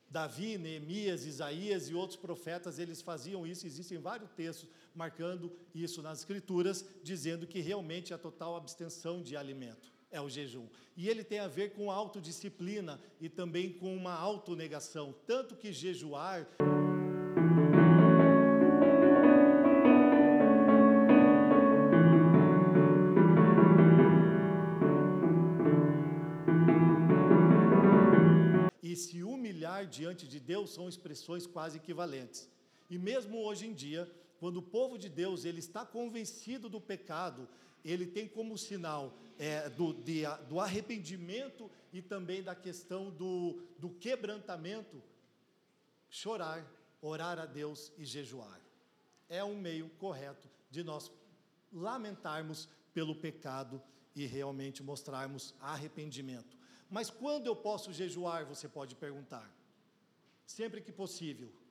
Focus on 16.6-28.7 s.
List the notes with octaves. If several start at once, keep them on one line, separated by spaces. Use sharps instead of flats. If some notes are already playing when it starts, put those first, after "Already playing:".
Already playing: D3 F#3
E3
D3
F#3
E3
A3 C#4
A3 C#4
D4 F#4
C#4 E4
D4 F#4
C#4
B3 D4
C#4 E4
B3 D4
B3 D4
A3 C#4
A3 C#4
B3 D4
A3 C#4
D3
E3
E3
D3 F#3
D3 F#3
E3 G3
F#3 A3
E3 G3
E3
E3 G3
D3 F#3
E3
E3
D3
E3
E3
E3
D3 F#3
E3 G3
F#3 A3
G3 B3
G3
F#3 A3
E3
F#3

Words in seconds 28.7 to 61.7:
e se humilhar diante de Deus são expressões quase equivalentes. E mesmo hoje em dia, quando o povo de Deus ele está convencido do pecado, ele tem como sinal é, do, de, do arrependimento e também da questão do, do quebrantamento, chorar, orar a Deus e jejuar. É um meio correto de nós lamentarmos pelo pecado e realmente mostrarmos arrependimento. Mas quando eu posso jejuar, você pode perguntar? Sempre que possível.